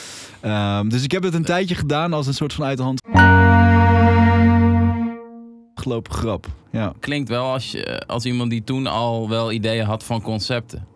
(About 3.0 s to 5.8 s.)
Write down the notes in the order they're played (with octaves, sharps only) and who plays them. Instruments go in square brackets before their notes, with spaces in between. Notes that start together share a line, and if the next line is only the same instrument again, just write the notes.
[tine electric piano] F#2 A#5 F#6 [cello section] A#3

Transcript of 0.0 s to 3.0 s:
Ehm, dus ik heb het een tijdje gedaan als een soort van uit de hand